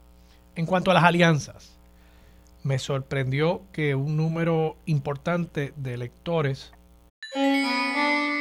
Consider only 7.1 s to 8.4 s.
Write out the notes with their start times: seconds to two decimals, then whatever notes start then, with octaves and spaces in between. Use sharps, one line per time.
7.23 A6
7.33 C#4
7.44 B6
7.54 C#7
7.64 B3 D7
7.95 D4